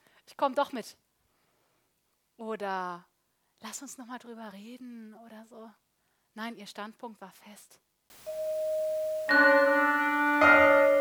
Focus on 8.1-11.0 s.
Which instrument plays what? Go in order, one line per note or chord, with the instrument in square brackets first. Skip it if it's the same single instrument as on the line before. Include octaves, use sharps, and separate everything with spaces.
[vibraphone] D#5
[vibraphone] C#4 C#5 C6 [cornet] D4 [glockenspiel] F#6 A#6
[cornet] D4 [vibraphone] E6
[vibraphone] C#5 [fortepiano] D#5 D#6 F6 [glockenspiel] C7